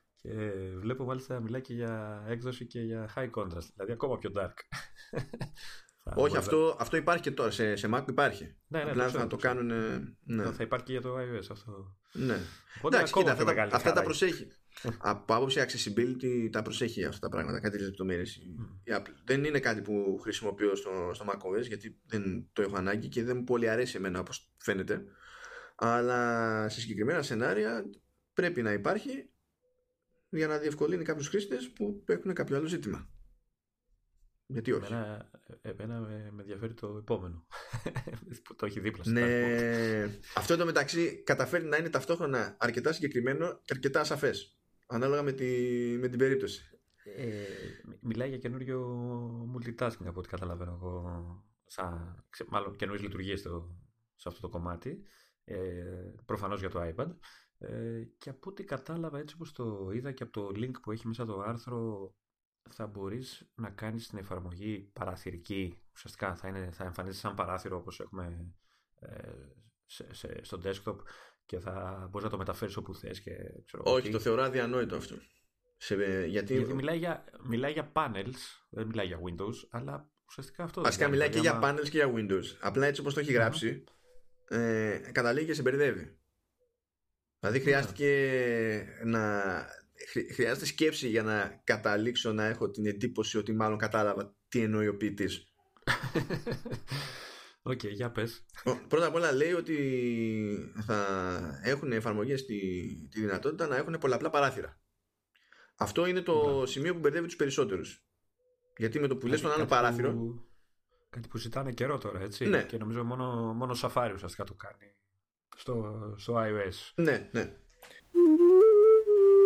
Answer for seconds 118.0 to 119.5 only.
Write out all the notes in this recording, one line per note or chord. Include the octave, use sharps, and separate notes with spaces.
F4
D#4
F4
F#4
A4
G#4
A4
G#4
G4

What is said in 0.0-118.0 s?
Και βλέπω μάλιστα μιλάει και για έκδοση και για high contrast, δηλαδή ακόμα πιο dark. Όχι, αυτό, αυτό υπάρχει και τώρα. Σε, σε Mac υπάρχει. Ναι, ναι, Απλά θα το κάνουν. Ναι. Θα υπάρχει και για το iOS αυτό. Ναι. Οπότε Εντάξει, κοίτα, αυτά, τα, αυτά τα προσέχει. Από άποψη accessibility τα προσέχει αυτά τα πράγματα. Κάτι λεπτομέρειες η Apple. Δεν είναι κάτι που χρησιμοποιώ στο, στο macOS γιατί δεν το έχω ανάγκη και δεν μου πολύ αρέσει εμένα όπως φαίνεται. Αλλά σε συγκεκριμένα σενάρια πρέπει να υπάρχει για να διευκολύνει κάποιους χρήστες που έχουν κάποιο άλλο ζήτημα. Γιατί όχι; Εμένα, εμένα με, με ενδιαφέρει το επόμενο. που το έχει δίπλα Ναι. Αυτό το μεταξύ καταφέρει να είναι ταυτόχρονα αρκετά συγκεκριμένο και αρκετά σαφές. Ανάλογα με, τη, με την περίπτωση. Ε, μιλάει για καινούριο multitasking από ό,τι καταλαβαίνω εγώ. Σαν, μάλλον καινούριες λειτουργίες σε αυτό το κομμάτι. Ε, Προφανώς για το iPad. Ε, και από ό,τι κατάλαβα έτσι όπως το είδα και από το link που έχει μέσα το άρθρο θα μπορείς να κάνεις την εφαρμογή παραθυρική. Ουσιαστικά θα, είναι, θα εμφανίζεται σαν παράθυρο όπως έχουμε ε, σε, σε, στο desktop και θα μπορείς να το μεταφέρεις όπου θες και ξέρω, Όχι, το θεωρώ αδιανόητο αυτό. Σε, γιατί... γιατί μιλάει, για, μιλάει για panels δεν μιλάει για Windows αλλά ουσιαστικά αυτό Βασικά μιλάει και για panels και για Windows. Απλά έτσι όπως το έχει γράψει mm-hmm. ε, καταλήγει και σε μπερδεύει. Δηλαδή χρειάστηκε να χρειάζεται σκέψη για να καταλήξω να έχω την εντύπωση ότι μάλλον κατάλαβα τι εννοεί ο ποιητής. OK, okay, για πες. Πρώτα απ' όλα λέει ότι θα έχουν εφαρμογές τη, τη δυνατότητα να έχουν πολλαπλά παράθυρα. Αυτό είναι το ναι. σημείο που μπερδεύει τους περισσότερους. Γιατί με το που λες τον άλλο παράθυρο... Που, κάτι που ζητάνε καιρό τώρα, έτσι. Ναι. Και νομίζω μόνο, μόνο Safari ουσιαστικά το κάνει στο, στο iOS. Ναι, ναι.